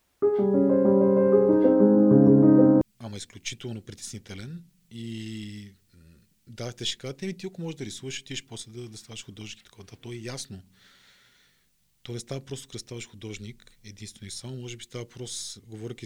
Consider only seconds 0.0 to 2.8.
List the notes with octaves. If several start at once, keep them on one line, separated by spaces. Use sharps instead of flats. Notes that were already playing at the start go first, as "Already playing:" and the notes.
G#4
G3
C#4
C5
G3
C5
C5
G#4
D#4
C4
G#3
D#4
C#3
C#3
D#4
C4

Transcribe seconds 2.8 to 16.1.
ама изключително притеснителен и да, те ще кажат, еми ти ако можеш да рисуваш, отидеш после да, да ставаш художник и такова. Да, то е ясно. То не става просто да ставаш художник, единствено и само, може би става просто, говоряки